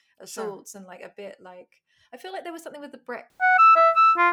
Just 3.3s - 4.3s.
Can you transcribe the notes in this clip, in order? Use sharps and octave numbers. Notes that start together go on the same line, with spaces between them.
F#5
E6
E5
E6
F4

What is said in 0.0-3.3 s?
assaults and like a bit like i feel like there was something with the brett